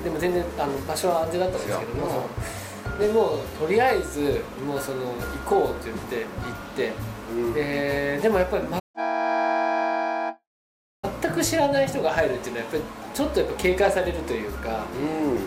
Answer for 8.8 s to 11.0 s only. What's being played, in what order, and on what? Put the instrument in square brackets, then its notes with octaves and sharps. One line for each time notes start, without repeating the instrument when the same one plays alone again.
[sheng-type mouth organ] A#3 E4 G5 G#5